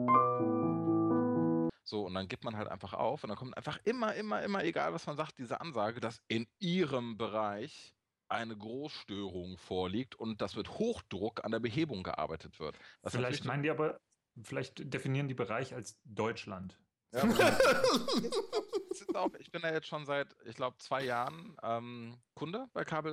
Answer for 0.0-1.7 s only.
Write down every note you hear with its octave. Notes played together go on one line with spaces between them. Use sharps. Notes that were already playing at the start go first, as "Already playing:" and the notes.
Already playing: B2
C6
B3 D6
A2
E3
A2
B3
E3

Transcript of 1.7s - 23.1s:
So, und dann gibt man halt einfach auf und dann kommt einfach immer, immer, immer, egal was man sagt, diese Ansage, dass in Ihrem Bereich eine Großstörung vorliegt und dass mit Hochdruck an der Behebung gearbeitet wird. Was Vielleicht meinen die aber, vielleicht definieren die Bereich als Deutschland. Ja, auch, ich bin ja jetzt schon seit, ich glaube, zwei Jahren ähm, Kunde bei Kabel